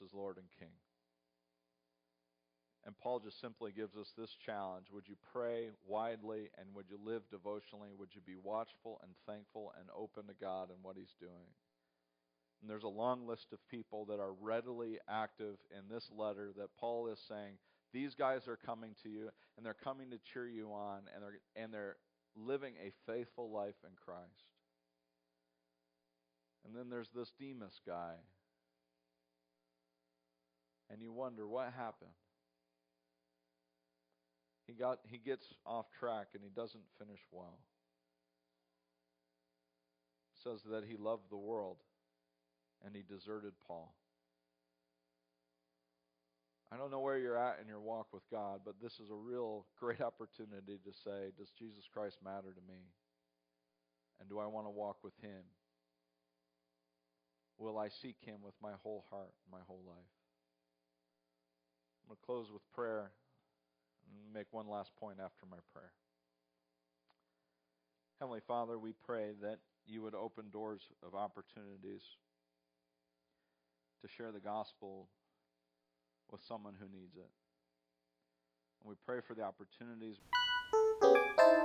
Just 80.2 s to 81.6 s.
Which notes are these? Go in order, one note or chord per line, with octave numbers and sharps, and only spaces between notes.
B5 F#6
A4
B3 C#4 G4 G#4
G#5 D6
D#4 E4 C5 A5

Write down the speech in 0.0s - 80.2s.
is Lord and King. And Paul just simply gives us this challenge Would you pray widely and would you live devotionally? Would you be watchful and thankful and open to God and what He's doing? And there's a long list of people that are readily active in this letter that Paul is saying, these guys are coming to you and they're coming to cheer you on and they're and they're living a faithful life in Christ. And then there's this Demas guy and you wonder what happened. He got he gets off track and he doesn't finish well. Says that he loved the world and he deserted Paul. I don't know where you're at in your walk with God, but this is a real great opportunity to say, does Jesus Christ matter to me? And do I want to walk with him? Will I seek him with my whole heart, my whole life? I'm going to close with prayer and make one last point after my prayer. Heavenly Father, we pray that you would open doors of opportunities to share the gospel with someone who needs it. And we pray for the opportunities.